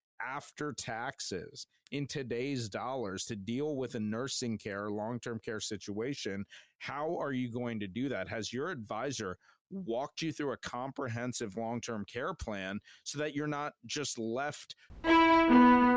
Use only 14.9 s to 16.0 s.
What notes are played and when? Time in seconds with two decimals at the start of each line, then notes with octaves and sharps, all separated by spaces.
15.07 E4
15.50 B3